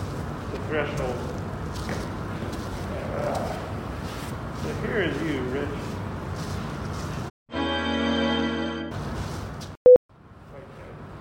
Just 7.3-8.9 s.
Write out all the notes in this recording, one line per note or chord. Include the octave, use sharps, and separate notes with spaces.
E2 A#3 C#4 D4 E4 G6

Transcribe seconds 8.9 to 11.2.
Okay.